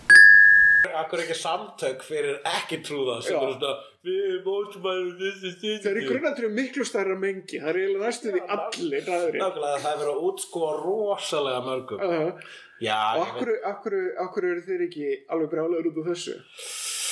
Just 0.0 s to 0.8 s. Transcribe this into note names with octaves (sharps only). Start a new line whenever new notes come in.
G#6
A6